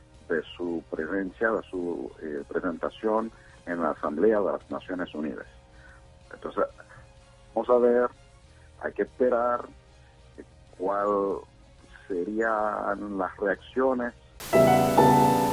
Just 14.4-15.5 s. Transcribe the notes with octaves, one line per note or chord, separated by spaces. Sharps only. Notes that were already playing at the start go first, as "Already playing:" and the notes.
E2 C#3 G3 B3 E5
F#5
E2 C#3 G3 B3 A5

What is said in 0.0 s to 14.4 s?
de su presencia, de su eh, presentación en la Asamblea de las Naciones Unidas. Entonces, vamos a ver, hay que esperar cuál serían las reacciones